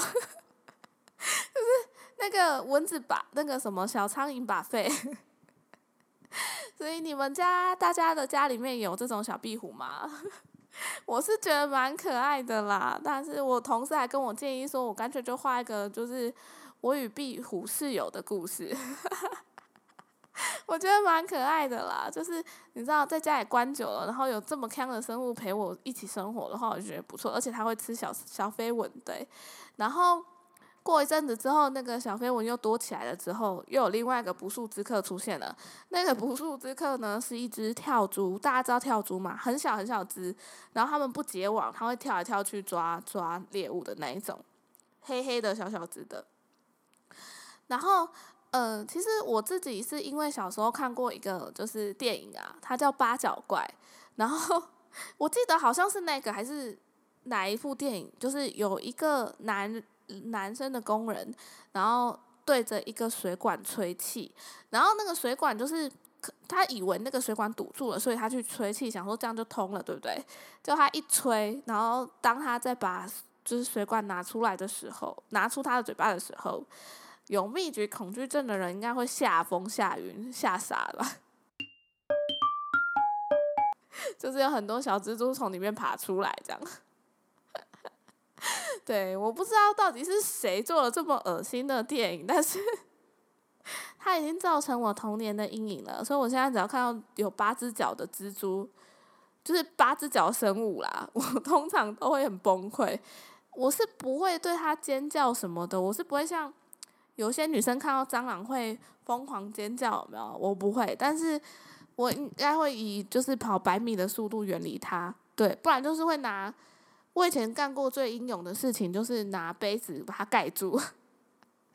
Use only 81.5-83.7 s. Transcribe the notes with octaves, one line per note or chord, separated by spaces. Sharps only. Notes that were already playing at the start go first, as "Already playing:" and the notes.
F7
D5
G7
D6
F6
G#5
D5
G#5